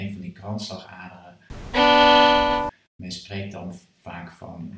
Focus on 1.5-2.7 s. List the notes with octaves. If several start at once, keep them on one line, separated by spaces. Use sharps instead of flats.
B3 D4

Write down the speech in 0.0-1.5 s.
een van die kransslagaderen